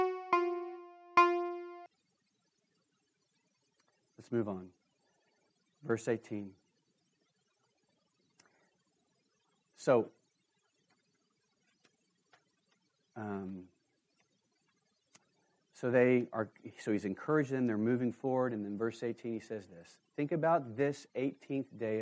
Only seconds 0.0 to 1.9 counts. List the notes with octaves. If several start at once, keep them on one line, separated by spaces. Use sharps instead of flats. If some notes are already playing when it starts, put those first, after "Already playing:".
Already playing: F#4
F4
F4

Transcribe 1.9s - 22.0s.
Let's move on. Verse 18. So, um, so they are. So he's encouraged them. They're moving forward, and then verse 18 he says this: Think about this 18th day